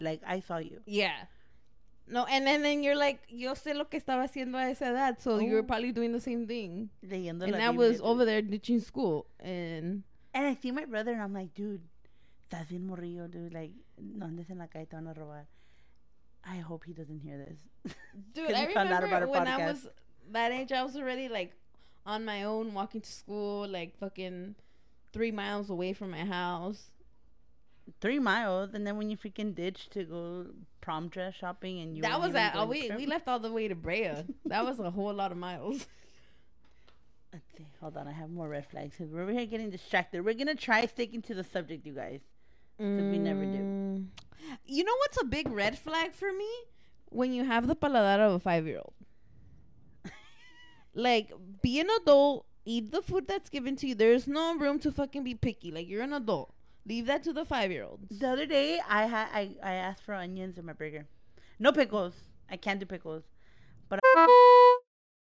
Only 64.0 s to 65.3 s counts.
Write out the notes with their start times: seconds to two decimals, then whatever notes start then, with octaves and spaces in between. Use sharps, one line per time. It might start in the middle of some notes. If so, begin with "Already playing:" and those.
64.04 C5
64.15 E4
64.27 B4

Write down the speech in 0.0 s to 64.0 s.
Like I saw you. Yeah. No, and then, then you're like, yo sé lo que estaba haciendo a esa edad, so you were Oh. probably doing the same thing. Leyendo And I was dude. over there ditching school, and And I see my brother, and I'm like, dude, estás bien morrillo, dude. Like, no andes en la calle, te van a robar. I hope he doesn't hear this. Dude, I found out about remember when I was that age, I was already like on my own, walking to school, like fucking three miles away from my house. Three miles, and then when you freaking ditch to go prom dress shopping, and you that was at oh, we we left all the way to Brea. that was a whole lot of miles. Let's. Hold on, I have more red flags. 'cause We're over here getting distracted. We're gonna try sticking to the subject, you guys. Because we never do. Mm. You know what's a big red flag for me? When you have the paladar of a five year old. like, be an adult, eat the food that's given to you. There's no room to fucking be picky. Like, you're an adult. Leave that to the five year olds. The other day, I had I, I asked for onions in my burger. No pickles. I can't do pickles. But